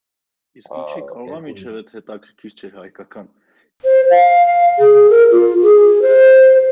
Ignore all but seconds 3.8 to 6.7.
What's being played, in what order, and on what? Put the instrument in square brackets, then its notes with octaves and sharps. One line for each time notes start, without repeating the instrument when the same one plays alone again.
[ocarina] C5
F5
G#4
A#4
F4
G#4
C5